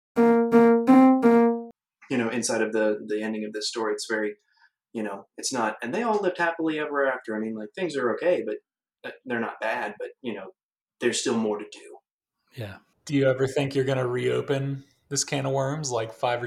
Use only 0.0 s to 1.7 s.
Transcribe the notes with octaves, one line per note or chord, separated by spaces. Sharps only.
A#3
A#3
C4
A#3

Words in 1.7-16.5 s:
you know, inside of the the ending of this story, it's very, you know, it's not, and they all lived happily ever after. I mean, like things are okay, but they're not bad. But you know, there's still more to do. Yeah. Do you ever think you're going to reopen this can of worms like five or